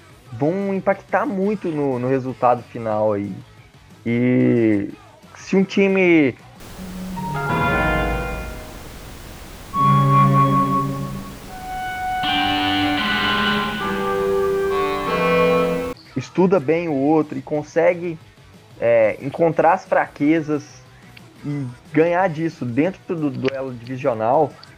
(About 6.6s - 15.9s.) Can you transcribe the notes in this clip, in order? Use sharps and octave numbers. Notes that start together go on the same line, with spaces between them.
F#3
D3 A#5
G#4 F5
F#1 B1 E2 C3 F4 B4 C#5
A1 D#3 F#5
C#3 G3 C#6
F#5
D4 G5
G3 G#3 F#6
E3 G3 G4 A5 D6
D3 C#6
F2 A3 A#4 B4 D#5